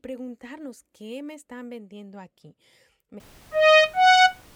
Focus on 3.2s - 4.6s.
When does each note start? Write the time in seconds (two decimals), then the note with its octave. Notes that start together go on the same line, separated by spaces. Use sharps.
3.54 D#5
3.96 F#5